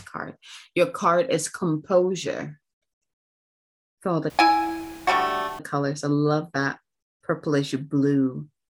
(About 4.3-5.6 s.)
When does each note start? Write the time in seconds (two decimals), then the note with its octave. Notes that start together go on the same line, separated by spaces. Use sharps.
4.39 E4 G#5
5.07 D3 G3 A3 F#4